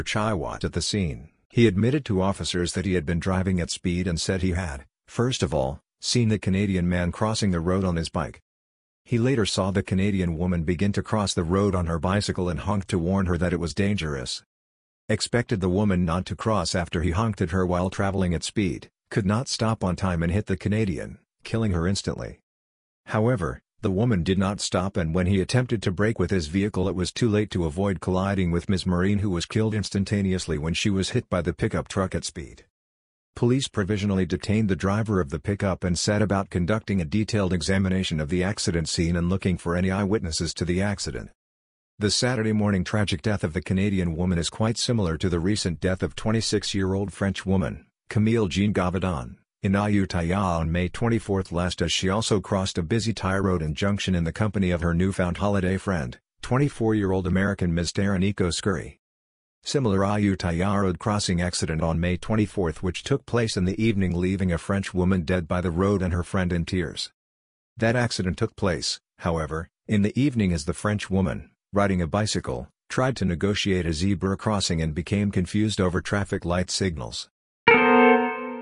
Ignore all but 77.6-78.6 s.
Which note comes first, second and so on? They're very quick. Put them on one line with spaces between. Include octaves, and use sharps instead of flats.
A#4 A4 B3 C5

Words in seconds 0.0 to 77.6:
Chaiwat at the scene. He admitted to officers that he had been driving at speed and said he had, First of all, seen the Canadian man crossing the road on his bike. He later saw the Canadian woman begin to cross the road on her bicycle and honked to warn her that it was dangerous. Expected the woman not to cross after he honked at her while traveling at speed, could not stop on time and hit the Canadian, killing her instantly. However, the woman did not stop and when he attempted to brake with his vehicle it was too late to avoid colliding with Ms. Marine who was killed instantaneously when she was hit by the pickup truck at speed. Police provisionally detained the driver of the pickup and set about conducting a detailed examination of the accident scene and looking for any eyewitnesses to the accident. The Saturday morning tragic death of the Canadian woman is quite similar to the recent death of 26-year-old French woman, Camille Jean Gavadon, in Ayutthaya on May 24 last as she also crossed a busy Thai road in Junction in the company of her newfound holiday friend, 24-year-old American Ms. Taraniko Scurry. Similar Ayutthaya road crossing accident on May 24 which took place in the evening leaving a French woman dead by the road and her friend in tears. That accident took place, however, in the evening as the French woman, riding a bicycle, tried to negotiate a zebra crossing and became confused over traffic light signals.